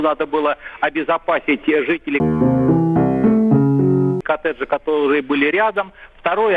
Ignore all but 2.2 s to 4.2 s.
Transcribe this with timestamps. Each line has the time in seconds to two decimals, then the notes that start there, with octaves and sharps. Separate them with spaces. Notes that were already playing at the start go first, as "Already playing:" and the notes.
Already playing: D#2
2.41 C3
2.68 E3
2.96 C2
3.24 A3
3.51 C#3
3.79 F#3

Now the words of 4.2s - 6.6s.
коттеджа, которые были рядом. Второе,